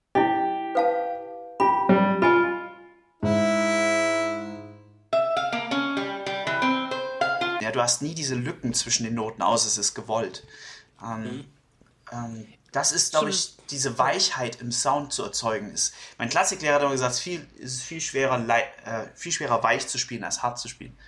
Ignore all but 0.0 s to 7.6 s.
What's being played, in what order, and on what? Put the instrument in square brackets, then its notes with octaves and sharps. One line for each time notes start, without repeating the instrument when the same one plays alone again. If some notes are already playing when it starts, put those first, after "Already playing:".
[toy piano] E4 D#5 [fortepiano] G4
[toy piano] B4 F5 A5
[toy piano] F4 B5 [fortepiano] G4
[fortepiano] G3
[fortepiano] F4 [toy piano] D#5 G#5 B5
[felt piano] G#2 [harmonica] E4
[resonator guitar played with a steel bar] E5
F5
A#3
C#4
G3
G3
E3
C4
C5
F5
F4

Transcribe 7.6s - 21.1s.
Ja, du hast nie diese Lücken zwischen den Noten, außer es ist gewollt. Ähm, Mhm. ähm, das ist, glaube ich, diese Weichheit im Sound zu erzeugen ist. Mein Klassiklehrer hat immer gesagt, es ist viel, es ist viel schwerer, äh, viel schwerer weich zu spielen als hart zu spielen.